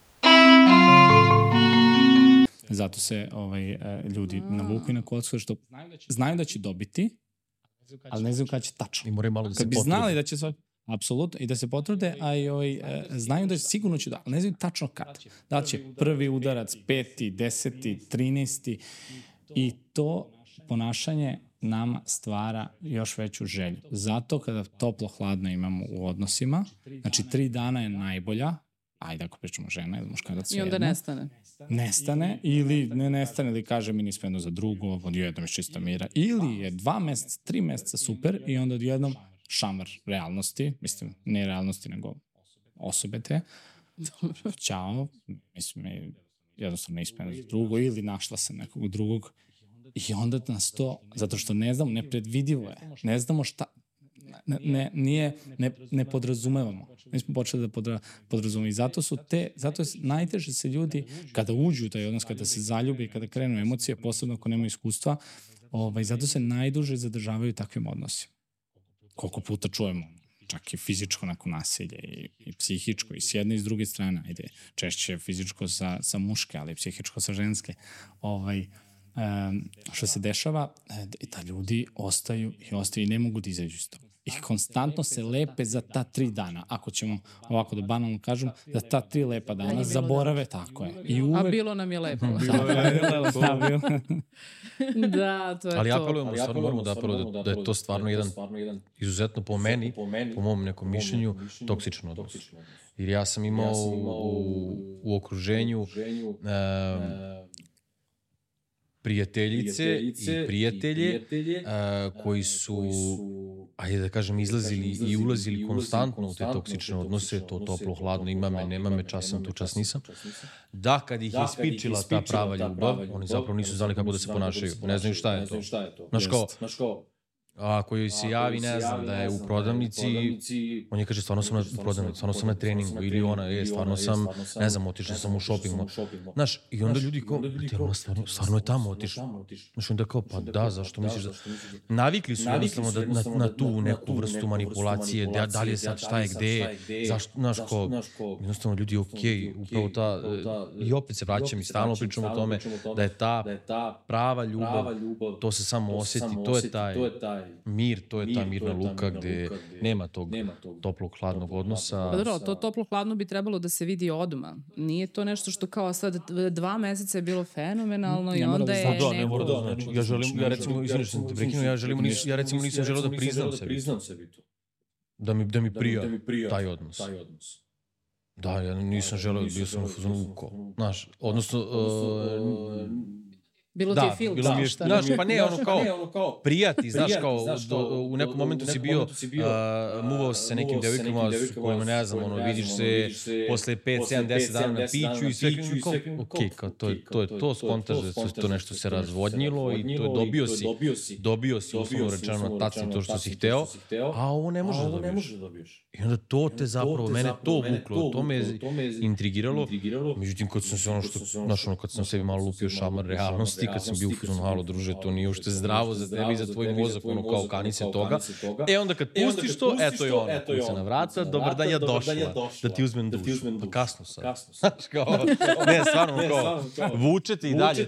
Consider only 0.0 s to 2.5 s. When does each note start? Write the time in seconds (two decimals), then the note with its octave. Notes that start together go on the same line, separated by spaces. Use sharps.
0.23 C4 E4
0.45 C4
0.66 F#3 F4
0.88 C#3
1.10 A2
1.30 A2
1.52 A#3 F#4
1.73 A#3
1.95 C4
2.16 C4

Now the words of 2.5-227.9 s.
Zato se ovaj, e, ljudi navuku i na kocku, što znaju da će dobiti, ali ne znaju kada će tačno. I moraju malo da se Kad bi potrude. znali da će sve, apsolutno, i da se potrude, a i ovaj, e, znaju da sigurno će da, ali ne znaju tačno kad. Da će prvi udarac, peti, deseti, trinesti i to ponašanje nama stvara još veću želju. Zato kada toplo-hladno imamo u odnosima, znači tri dana je najbolja, ajde ako pričamo žena ili muškarac, I onda svejedno, nestane. nestane ili ne nestane ili kaže mi nismo jedno za drugo, odjednom iz čista mira. Ili je dva meseca, tri meseca super i onda odjednom šamar realnosti, mislim, ne realnosti, nego osobe te. Ćao, mislim, mi jednostavno nismo jedno za drugo ili našla sam nekog drugog i onda nas to, zato što ne znamo, nepredvidivo je, ne znamo šta, ne, ne, nije, ne, ne podrazumevamo. Mi smo počeli da podra, podrazumemo i zato su te, zato je najteže se ljudi kada uđu u taj odnos, kada se zaljubi, kada krenu emocije, posebno ako nemaju iskustva, ovaj, zato se najduže zadržavaju takvim odnosima. Koliko puta čujemo, čak i fizičko nakon nasilje i, i psihičko i s jedne i s druge strane, ajde, češće fizičko sa, sa muške, ali psihičko sa ženske. Ovaj, što se dešava, e, da ljudi ostaju i ostaju i ne mogu da izađu iz toga. I konstantno se lepe za ta tri dana. Ako ćemo ovako da banalno kažem, da ta tri lepa dana zaborave, tako je. I A uvek... bilo nam je lepo. Da, bilo. da, to je Ali to. apelujemo, stvarno moramo da apelujemo da, da je to stvarno jedan izuzetno po meni, po mom nekom mišljenju, toksičan odnos. Jer ja sam imao u, u okruženju um, prijateljice i prijatelje uh, koji su, ajde da kažem, izlazili i ulazili konstantno u te toksične odnose, to toplo, hladno, ima me, nema me, čas sam tu, čas nisam. Da, kad ih je ispičila ta prava ljubav, oni zapravo nisu znali kako da se ponašaju. Ne znaju šta je to. Znaš kao, a ako joj se javi, ne znam, da je u prodavnici, on je kaže, stvarno sam na prodavnici, stvarno sam na treningu, ili ona, je, stvarno sam, ne znam, otišla sam u shopping. Znaš, i onda ljudi kao, ti ona stvarno, stvarno je tamo otišla. Znaš, onda kao, pa da, zašto misliš da... Navikli su jednostavno da, na, na tu neku vrstu manipulacije, da, da li je sad šta je gde, zašto, znaš, kao, jednostavno ljudi, okej, upravo ta, i opet se vraćam i stalno pričam o tome, da je ta prava ljubav, to se samo osjeti, to je taj mir, to je ta mirna luka gde nema tog toplog, hladnog odnosa. Pa dobro, to toplo-hladno bi trebalo da se vidi odma. Nije to nešto što kao sad dva meseca je bilo fenomenalno i onda da je znači. Da, ne mora da znači. Ja želim, ja recimo, izvini što sam te prekinuo, ja, želim, ja recimo nisam želeo da priznam sebi. Da mi, da mi prija taj odnos. Da, ja nisam želeo, bio sam u fazonu uko. Znaš, odnosno, uh, Bilo ti je da, film, bilo mi je, šta? znaš, pa ne, ono kao, prijati, znaš, kao, do, u nekom momentu si bio, uh, muvao se sa nekim devojkama s kojima, ne znam, ono, vidiš se posle 5, 7, 10 dana na piću i sve, kao, ok, kao, to je to, je to skontaš da se to nešto se razvodnilo i to je dobio si, dobio si, uslovno rečeno, na tacni to što si hteo, a ovo ne može da dobiješ. I onda to te zapravo, mene to vuklo, to me je intrigiralo, međutim, kad sam se ono što, znaš, ono, kad sam sebi malo lupio šamar realnosti, kad sam bio u fazonu, halo druže, to nije ušte zdravo za tebi i za tvoj mozak, ono kao kani se toga. E onda kad pustiš to, eto je ono, kuca na vrata, dobar dan, ja došla, da ti uzmem dušu. Pa kasno sad. Ne, stvarno, kao, vuče ti i dalje